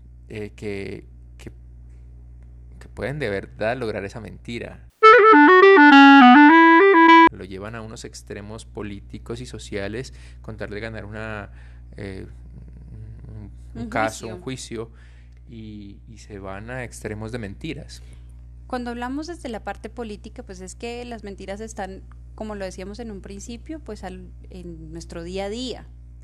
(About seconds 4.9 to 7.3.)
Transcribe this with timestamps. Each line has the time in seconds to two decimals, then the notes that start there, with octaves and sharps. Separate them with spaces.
5.04 A4
5.13 B4
5.19 G4
5.23 A4
5.33 D4
5.48 F#4
5.62 G4
5.77 D4
5.91 C#4
6.21 B3
6.35 D4
6.50 E4
6.80 G4
6.94 E4
7.08 E4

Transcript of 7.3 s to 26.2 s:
Lo llevan a unos extremos políticos y sociales, contarle ganar una, eh, un, caso, un juicio, y, y se van a extremos de mentiras. Cuando hablamos desde la parte política, pues es que las mentiras están como lo decíamos en un principio, pues en nuestro día a día.